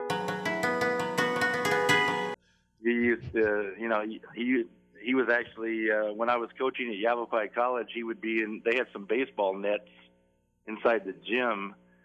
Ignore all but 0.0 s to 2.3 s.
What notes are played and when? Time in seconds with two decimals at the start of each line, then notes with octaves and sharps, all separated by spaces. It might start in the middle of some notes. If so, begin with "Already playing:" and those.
Already playing: B3 G#4
0.10 F#3
0.28 F#3
0.45 E4
0.63 B3
0.81 B3
0.99 F#3
1.18 B3 F#4
1.36 F#3
1.41 F#4
1.54 B3
1.65 G#4
1.71 B3
1.89 B3 G#4 B4
2.08 F#3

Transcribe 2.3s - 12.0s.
he used to, you know, he, he he was actually uh, when I was coaching at Yavapai College. He would be in. They had some baseball nets inside the gym,